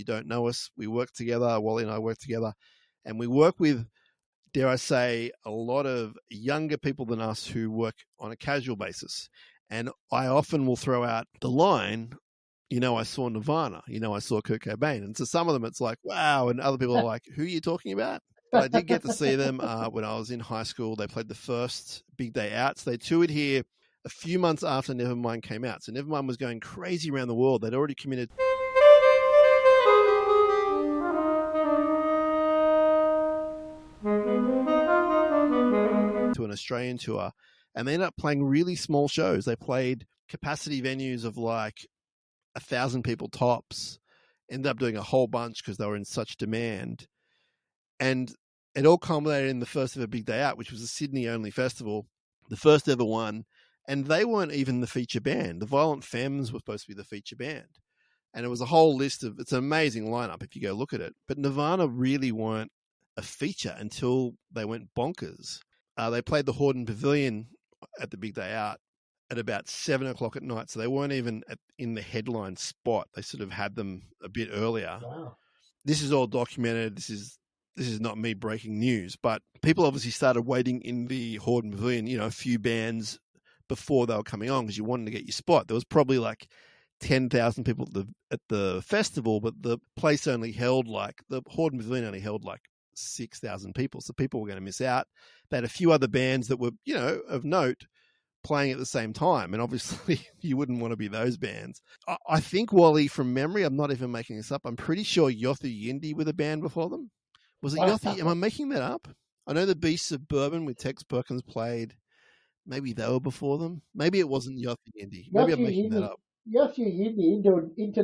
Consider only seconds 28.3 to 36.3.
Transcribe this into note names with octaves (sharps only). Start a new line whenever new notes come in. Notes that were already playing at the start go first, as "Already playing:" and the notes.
C5
C5
D5
C5
D5
C5
C5
B4
G#4
G4
G#4
G4
D4
F4
D#4
D#4
D4
D#4
G#3
B3
C4
D#4
F4
D#4
D4
B3
G#3
B3
G#3
B3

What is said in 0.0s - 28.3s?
don't know us, we work together. Wally and I work together, and we work with dare I say, a lot of younger people than us who work on a casual basis. And I often will throw out the line, you know, I saw Nirvana, you know, I saw Kurt Cobain. And to some of them, it's like, wow. And other people are like, who are you talking about? But I did get to see them uh, when I was in high school. They played the first big day out. So they toured here a few months after Nevermind came out. So Nevermind was going crazy around the world. They'd already committed